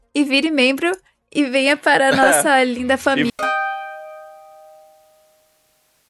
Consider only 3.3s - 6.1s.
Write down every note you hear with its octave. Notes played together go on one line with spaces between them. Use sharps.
D#5 G5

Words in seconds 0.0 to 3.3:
e vire membro e venha para a nossa linda E família.